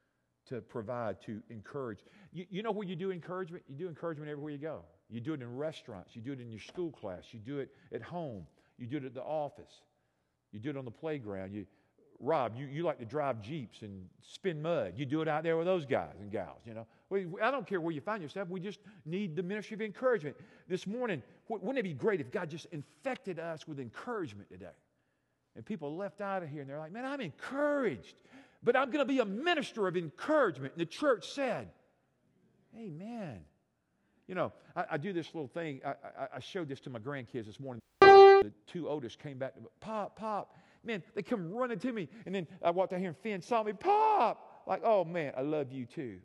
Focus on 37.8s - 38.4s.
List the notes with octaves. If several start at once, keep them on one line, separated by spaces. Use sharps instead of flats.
G4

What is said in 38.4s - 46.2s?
The two oldest came back. to me, Pop, pop. Man, they come running to me. And then I walked out here and Finn saw me. Pop. Like, oh man, I love you too.